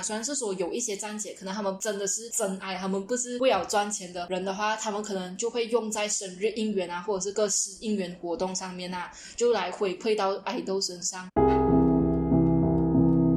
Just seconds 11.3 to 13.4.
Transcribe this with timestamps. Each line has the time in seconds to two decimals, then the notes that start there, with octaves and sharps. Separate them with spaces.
11.36 C2 G#4
11.68 C3 E3
11.99 C2
12.31 C3 E3
12.63 C2
12.94 C3 E3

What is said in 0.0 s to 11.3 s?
虽然是说有一些站姐，可能他们真的是真爱，他们不是为了赚钱的人的话，他们可能就会用在生日应援啊，或者是各式应援活动上面啊，就来回馈到爱豆身上。